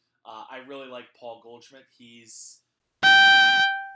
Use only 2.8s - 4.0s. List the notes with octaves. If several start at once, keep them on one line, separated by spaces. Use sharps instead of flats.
G5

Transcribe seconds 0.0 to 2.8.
Uh, I really like Paul Goldschmidt. He's